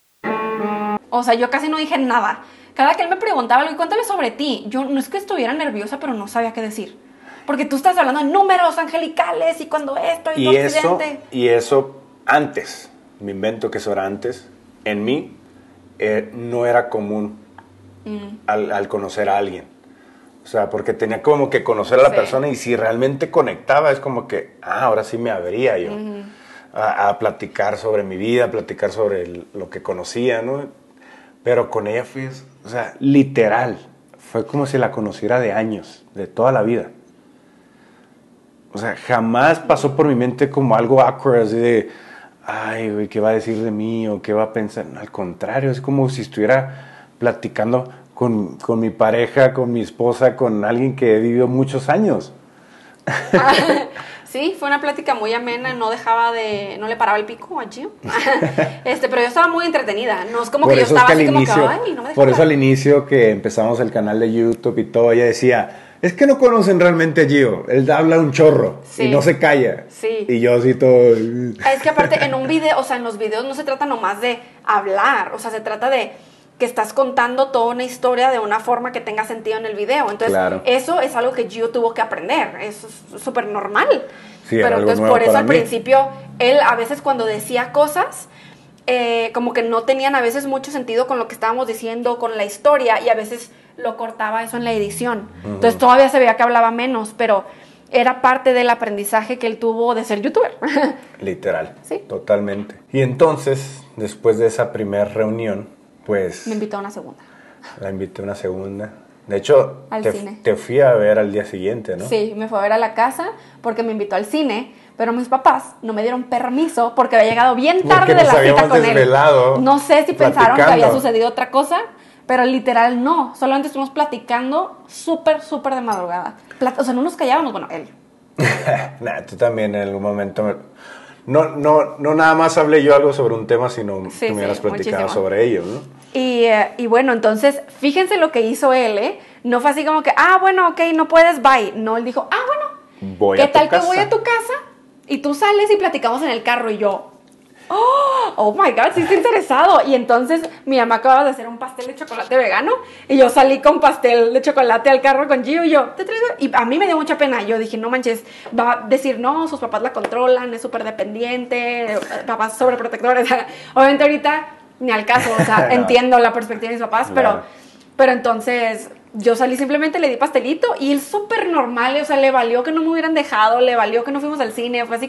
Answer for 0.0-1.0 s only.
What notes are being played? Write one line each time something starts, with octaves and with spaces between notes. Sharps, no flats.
A3
G#3